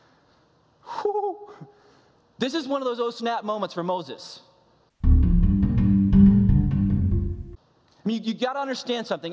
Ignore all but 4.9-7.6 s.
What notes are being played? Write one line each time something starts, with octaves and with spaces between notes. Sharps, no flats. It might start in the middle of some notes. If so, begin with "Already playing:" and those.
D1
F3
G2
A#2
G2
G3
A2
D3
G2
F1
F4